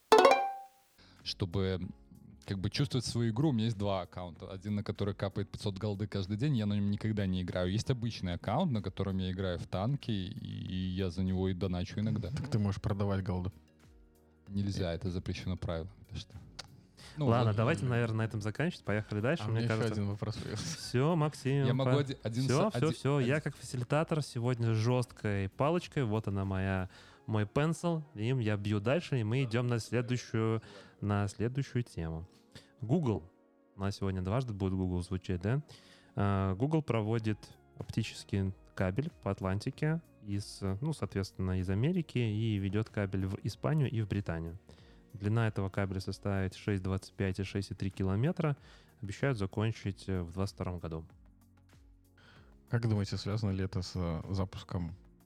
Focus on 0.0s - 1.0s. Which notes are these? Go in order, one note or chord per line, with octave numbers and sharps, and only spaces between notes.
A4
F#4
C#5
G5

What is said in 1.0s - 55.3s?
чтобы как бы чувствовать свою игру, у меня есть два аккаунта. Один, на который капает 500 голды каждый день, я на нем никогда не играю. Есть обычный аккаунт, на котором я играю в танки, и я за него и доначу иногда. Так ты можешь продавать голду. Нельзя, это запрещено правило. Это что? Ну, Ладно, вот, давайте, э, наверное, на этом заканчивать. Поехали дальше. А Мне еще кажется... один вопрос. Все, Максим. Я могу оди- один Все, все, один- все. Я один- как фасилитатор сегодня с жесткой палочкой. Вот она моя мой пенсил. Им я бью дальше, и мы идем на следующую, на следующую тему. Google. У нас сегодня дважды будет Google звучать, да? А, Google проводит оптический кабель по Атлантике из, ну, соответственно, из Америки и ведет кабель в Испанию и в Британию. Длина этого кабеля составит 6,25 и 6,3 километра. Обещают закончить э, в 2022 году. Как думаете, связано ли это с э, запуском